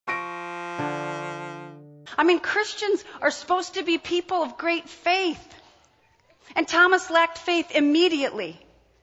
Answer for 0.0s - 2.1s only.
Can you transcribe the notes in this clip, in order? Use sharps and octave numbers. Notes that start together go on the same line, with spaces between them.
F3 C#6 A#6 D7
D3 D4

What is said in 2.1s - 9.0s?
I mean, Christians are supposed to be people of great faith. And Thomas lacked faith immediately.